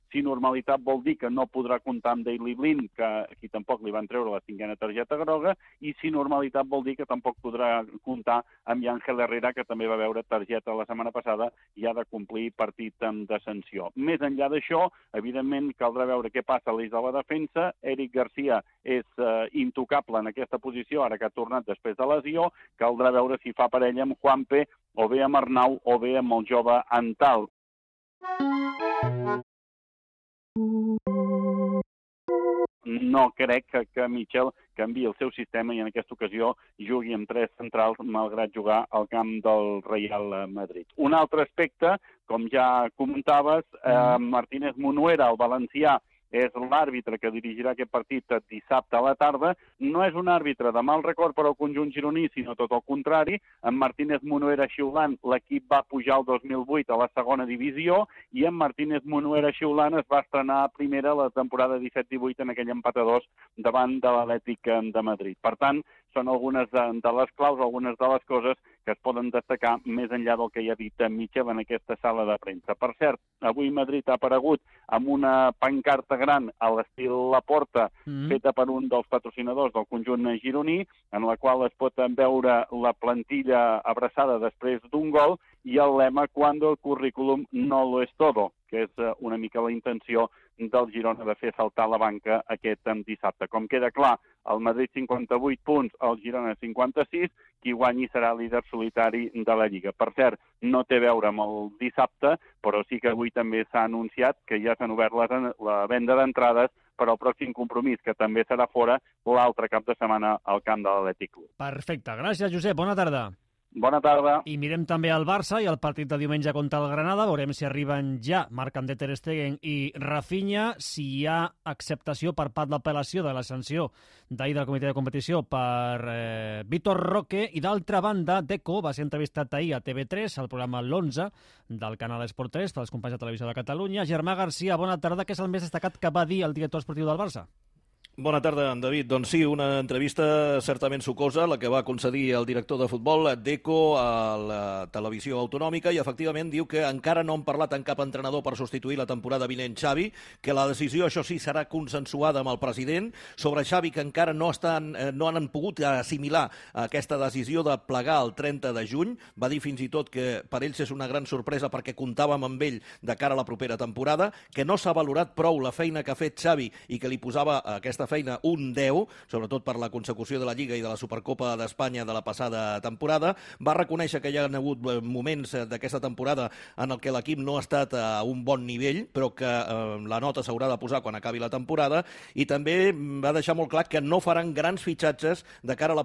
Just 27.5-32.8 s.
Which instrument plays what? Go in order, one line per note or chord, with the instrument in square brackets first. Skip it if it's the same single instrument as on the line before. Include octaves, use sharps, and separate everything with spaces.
[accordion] F#4
[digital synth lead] C#4
[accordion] C6
[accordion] E4 A4 [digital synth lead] G#5
[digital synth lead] B2
[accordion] G#3
[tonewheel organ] A3
G3 C5
F4 B4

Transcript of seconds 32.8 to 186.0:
No crec que, que Michel canvi el seu sistema i en aquesta ocasió jugui amb tres centrals malgrat jugar al camp del Real Madrid. Un altre aspecte, com ja comentaves, eh, mm. Martínez Monuera, el valencià, és l'àrbitre que dirigirà aquest partit dissabte a la tarda. No és un àrbitre de mal record per al conjunt gironí, sinó tot el contrari. En Martínez Monuera xiulant, l'equip va pujar el 2008 a la segona divisió i en Martínez Monuera xiulant es va estrenar a primera la temporada 17-18 en aquell empat a dos davant de l'Atlètic de Madrid. Per tant, són algunes de, de les claus, algunes de les coses que es poden destacar més enllà del que ja ha dit Michel en aquesta sala de premsa. Per cert, avui Madrid ha aparegut amb una pancarta gran a l'estil La Porta, mm -hmm. feta per un dels patrocinadors del conjunt gironí, en la qual es pot veure la plantilla abraçada després d'un gol i el lema «Cuando el currículum no lo es todo», que és eh, una mica la intenció del Girona de fer saltar la banca aquest dissabte. Com queda clar, el Madrid 58 punts, el Girona 56, qui guanyi serà líder solitari de la Lliga. Per cert, no té a veure amb el dissabte, però sí que avui també s'ha anunciat que ja s'han obert la, la venda d'entrades per al pròxim compromís, que també serà fora l'altre cap de setmana al camp de l'Atlètic Club. Perfecte. Gràcies, Josep. Bona tarda. Bona tarda. I mirem també al Barça i el partit de diumenge contra el Granada. Veurem si arriben ja Marc André Ter Stegen i Rafinha, si hi ha acceptació per part d'apel·lació de la sanció d'ahir del comitè de competició per eh, Vitor Roque i d'altra banda, Deco va ser entrevistat ahir a TV3, al programa l'11 del canal Esport 3, pels companys de televisió de Catalunya. Germà Garcia, bona tarda. Què és el més destacat que va dir el director esportiu del Barça? Bona tarda, en David. Doncs sí, una entrevista certament sucosa, la que va concedir el director de futbol, Deco, a la televisió autonòmica, i efectivament diu que encara no han parlat amb cap entrenador per substituir la temporada vinent Xavi, que la decisió, això sí, serà consensuada amb el president. Sobre Xavi, que encara no, estan, eh, no han pogut assimilar aquesta decisió de plegar el 30 de juny, va dir fins i tot que per ells és una gran sorpresa perquè comptàvem amb ell de cara a la propera temporada, que no s'ha valorat prou la feina que ha fet Xavi i que li posava aquesta feina un 10, sobretot per la consecució de la Lliga i de la Supercopa d'Espanya de la passada temporada. Va reconèixer que hi ha hagut eh, moments eh, d'aquesta temporada en el que l'equip no ha estat a un bon nivell, però que eh, la nota s'haurà de posar quan acabi la temporada, i també va deixar molt clar que no faran grans fitxatges de cara a la